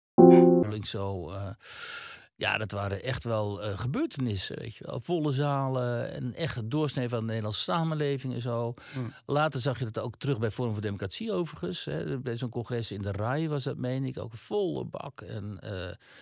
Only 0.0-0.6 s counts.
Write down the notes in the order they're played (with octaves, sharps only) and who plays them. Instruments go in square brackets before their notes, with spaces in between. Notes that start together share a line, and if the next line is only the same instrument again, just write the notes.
[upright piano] F3 C4 F#4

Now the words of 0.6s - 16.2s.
Eurlings zo. ja, dat waren echt wel gebeurtenissen, weet je wel. Volle zalen en echt het doorsnee van de Nederlandse samenleving en zo. Hmm. Later zag je dat ook terug bij Forum voor Democratie overigens. Hè. Bij zo'n congres in de RAI was dat, meen ik, ook een volle bak. En